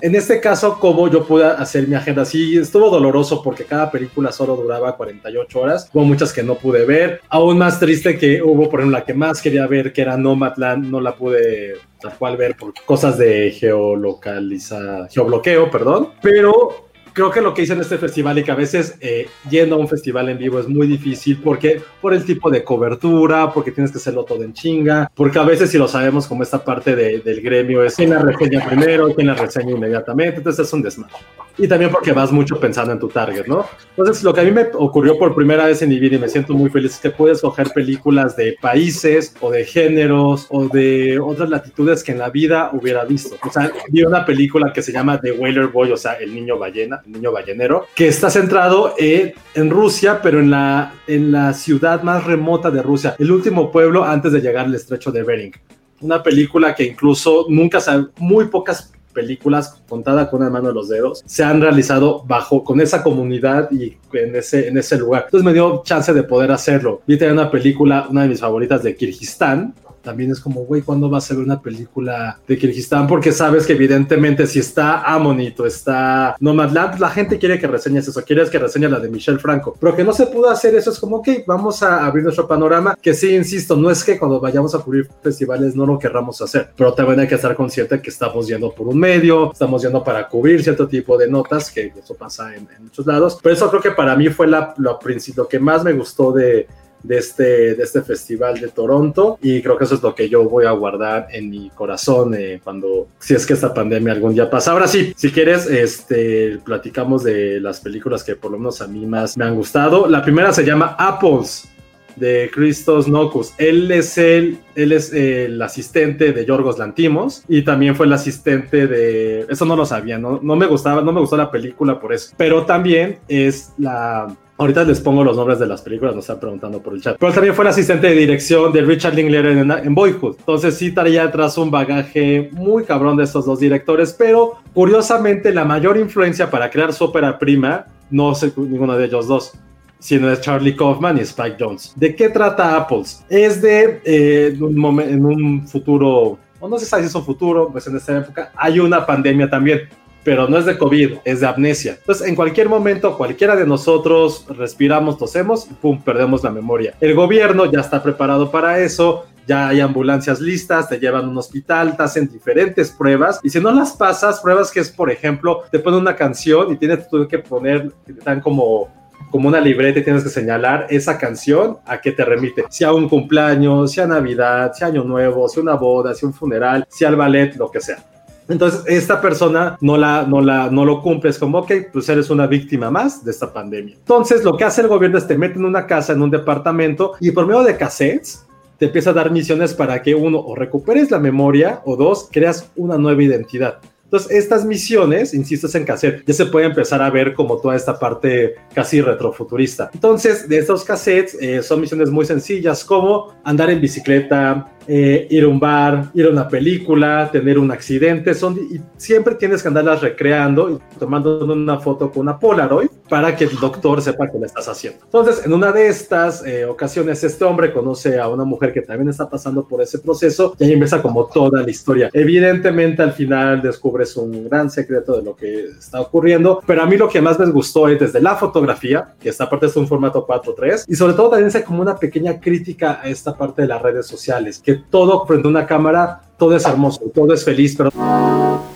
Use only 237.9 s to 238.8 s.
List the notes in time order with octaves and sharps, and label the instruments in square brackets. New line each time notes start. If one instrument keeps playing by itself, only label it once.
[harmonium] D3 G#3 B3 D#4 F#4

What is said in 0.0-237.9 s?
En este caso, como yo pude hacer mi agenda, sí, estuvo doloroso porque cada película solo duraba 48 horas. Hubo muchas que no pude ver. Aún más triste que hubo, por ejemplo, la que más quería ver, que era Nomadland, no la pude tal cual ver por cosas de geolocaliza, geobloqueo, perdón, pero creo que lo que hice en este festival y que a veces eh, yendo a un festival en vivo es muy difícil porque por el tipo de cobertura, porque tienes que hacerlo todo en chinga, porque a veces si lo sabemos como esta parte de, del gremio es quién la reseña primero, quién la reseña inmediatamente, entonces es un desmadre. Y también porque vas mucho pensando en tu target, ¿no? Entonces lo que a mí me ocurrió por primera vez en mi vida y me siento muy feliz es que puedes coger películas de países o de géneros o de otras latitudes que en la vida hubiera visto. O sea, vi una película que se llama The Whaler Boy, o sea, el niño ballena, niño ballenero, que está centrado en, en Rusia, pero en la, en la ciudad más remota de Rusia, el último pueblo antes de llegar al estrecho de Bering. Una película que incluso nunca, muy pocas películas contada con una mano de los dedos se han realizado bajo con esa comunidad y en ese en ese lugar entonces me dio chance de poder hacerlo vi una película una de mis favoritas de Kirguistán también es como, güey, ¿cuándo vas a ver una película de Kirguistán? Porque sabes que evidentemente si está Amonito, está Nomadland, la gente quiere que reseñes eso, quieres que reseñes la de Michelle Franco, pero que no se pudo hacer eso, es como, ok, vamos a abrir nuestro panorama, que sí, insisto, no es que cuando vayamos a cubrir festivales no lo querramos hacer, pero también hay que estar consciente que estamos yendo por un medio, estamos yendo para cubrir cierto tipo de notas, que eso pasa en, en muchos lados, pero eso creo que para mí fue la, lo, lo que más me gustó de de este, de este festival de Toronto y creo que eso es lo que yo voy a guardar en mi corazón eh, cuando, si es que esta pandemia algún día pasa. Ahora sí, si quieres, este, platicamos de las películas que por lo menos a mí más me han gustado. La primera se llama Apples de Christos Nocus. Él es el, él es el asistente de Yorgos Lantimos y también fue el asistente de. Eso no lo sabía, no, no me gustaba, no me gustó la película por eso. Pero también es la Ahorita les pongo los nombres de las películas, nos están preguntando por el chat. Pero también fue el asistente de dirección de Richard Linklater en, Boyhood. Entonces sí traía atrás un bagaje muy cabrón de estos dos directores, pero curiosamente la mayor influencia para crear su ópera prima no es ninguno de ellos dos sino es Charlie Kaufman y Spike Jones. ¿De qué trata Apples? Es de eh, un momento, en un futuro, o no sé si es un futuro, pues en esta época hay una pandemia también pero no es de COVID, es de amnesia. Entonces, en cualquier momento, cualquiera de nosotros respiramos, tosemos y pum, perdemos la memoria. El gobierno ya está preparado para eso, ya hay ambulancias listas, te llevan a un hospital, te hacen diferentes pruebas y si no las pasas, pruebas que es, por ejemplo, te ponen una canción y tienes tú que poner, te dan como como una libreta y tienes que señalar esa canción a qué te remite. Si a un cumpleaños, si a Navidad, si a Año Nuevo, si a una boda, si a un funeral, si al ballet, lo que sea. Entonces, esta persona no, la, no, la, no lo cumple, es como, ok, pues eres una víctima más de esta pandemia. Entonces, lo que hace el gobierno es te mete en una casa, en un departamento, y por medio de cassettes, te empieza a dar misiones para que uno, o recuperes la memoria, o dos, creas una nueva identidad. Entonces, estas misiones, insisto, es en cassette, ya se puede empezar a ver como toda esta parte casi retrofuturista. Entonces, de estos cassettes eh, son misiones muy sencillas como andar en bicicleta, eh, ir a un bar, ir a una película, tener un accidente, son, y siempre tienes que andarlas recreando y tomando una foto con una Polaroid para que el doctor sepa qué le estás haciendo. Entonces, en una de estas eh, ocasiones, este hombre conoce a una mujer que también está pasando por ese proceso y ahí empieza como toda la historia. Evidentemente, al final descubres un gran secreto de lo que está ocurriendo, pero a mí lo que más me gustó es desde la fotografía, que esta parte es un formato 4.3, y sobre todo también es como una pequeña crítica a esta parte de las redes sociales, que todo frente a una cámara todo es hermoso, todo es feliz, pero